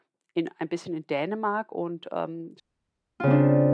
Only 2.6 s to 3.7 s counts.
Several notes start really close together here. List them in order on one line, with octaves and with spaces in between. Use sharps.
F4 C#3 C4 D4